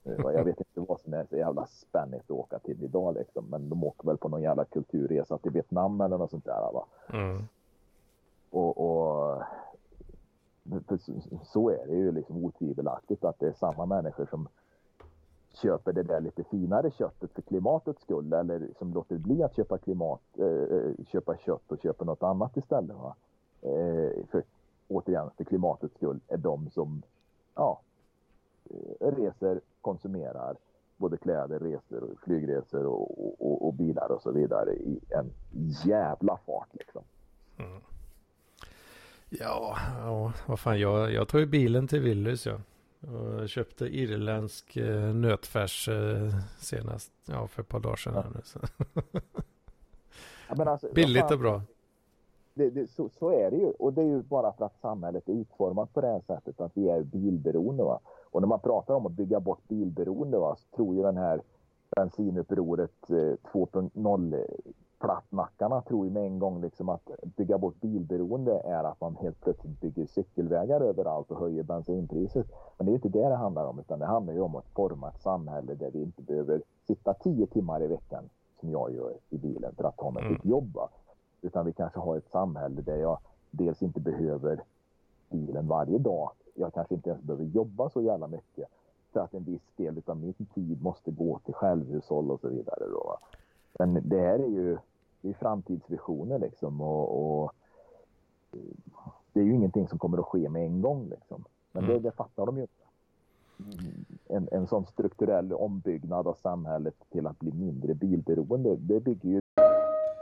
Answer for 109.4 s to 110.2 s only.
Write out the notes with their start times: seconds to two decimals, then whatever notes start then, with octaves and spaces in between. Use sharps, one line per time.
109.58 D#5